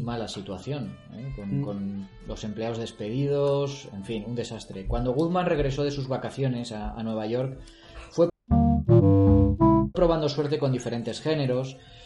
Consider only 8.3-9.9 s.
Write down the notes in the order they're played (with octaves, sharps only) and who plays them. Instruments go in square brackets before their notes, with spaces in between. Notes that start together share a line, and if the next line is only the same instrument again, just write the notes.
[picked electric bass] D#2 D3 G3 [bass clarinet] A#3
[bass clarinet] A#2 [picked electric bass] D#3 E3 G3
[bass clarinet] G2
[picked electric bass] F1 C#2 G#3
[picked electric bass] A#1 C#3 G#3 [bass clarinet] E4